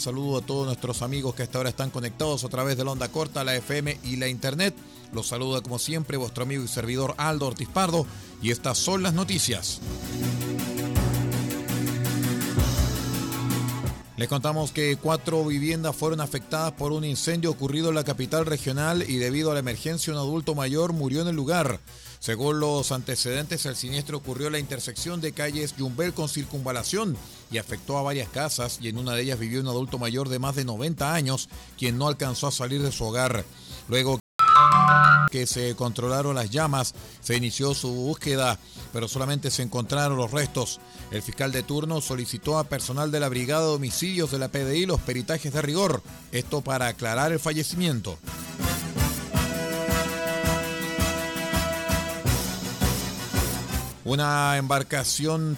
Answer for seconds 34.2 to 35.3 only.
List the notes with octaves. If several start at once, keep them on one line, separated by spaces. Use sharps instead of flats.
E6
D#6
D3 C6 D6
F#3 C6 D6
D3 E6 F#6
D#6 F6